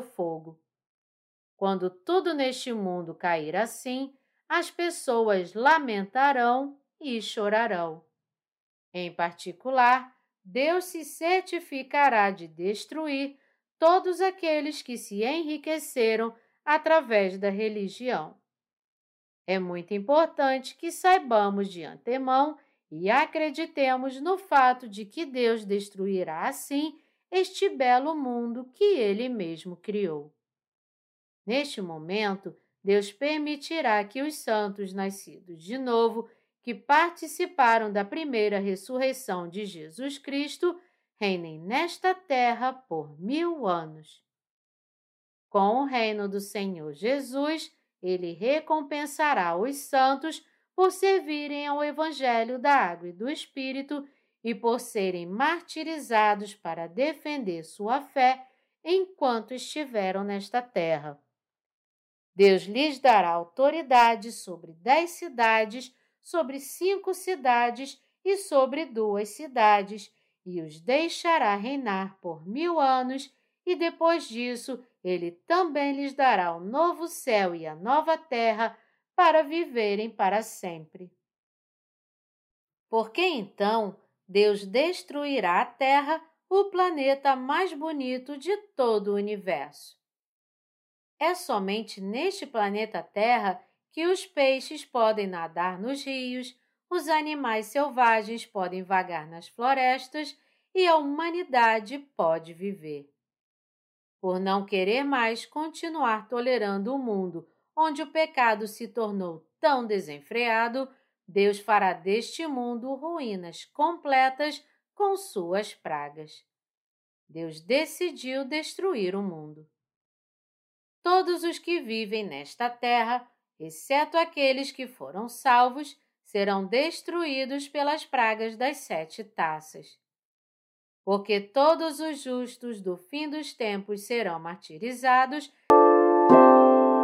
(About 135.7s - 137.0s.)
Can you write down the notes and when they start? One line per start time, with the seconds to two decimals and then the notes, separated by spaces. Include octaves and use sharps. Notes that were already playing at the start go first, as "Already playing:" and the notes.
Already playing: D4 F4 A4 C5
136.29 C4 G4 C5 E5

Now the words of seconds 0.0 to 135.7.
fogo. Quando tudo neste mundo cair assim, as pessoas lamentarão e chorarão. Em particular, Deus se certificará de destruir todos aqueles que se enriqueceram através da religião. É muito importante que saibamos de antemão e acreditemos no fato de que Deus destruirá assim este belo mundo que Ele mesmo criou. Neste momento, Deus permitirá que os santos nascidos de novo, que participaram da primeira ressurreição de Jesus Cristo, reinem nesta terra por mil anos. Com o reino do Senhor Jesus, ele recompensará os santos por servirem ao Evangelho da Água e do Espírito e por serem martirizados para defender sua fé enquanto estiveram nesta terra. Deus lhes dará autoridade sobre dez cidades, sobre cinco cidades e sobre duas cidades, e os deixará reinar por mil anos, e depois disso ele também lhes dará o novo céu e a nova terra para viverem para sempre. Porque então Deus destruirá a terra, o planeta mais bonito de todo o universo. É somente neste planeta Terra que os peixes podem nadar nos rios, os animais selvagens podem vagar nas florestas e a humanidade pode viver. Por não querer mais continuar tolerando o mundo onde o pecado se tornou tão desenfreado, Deus fará deste mundo ruínas completas com suas pragas. Deus decidiu destruir o mundo. Todos os que vivem nesta terra, exceto aqueles que foram salvos, serão destruídos pelas pragas das sete taças. Porque todos os justos do fim dos tempos serão martirizados,